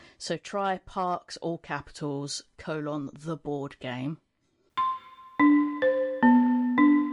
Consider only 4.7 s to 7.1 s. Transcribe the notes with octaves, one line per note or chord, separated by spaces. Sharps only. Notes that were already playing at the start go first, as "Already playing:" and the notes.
C6
D4
C5
B3
D4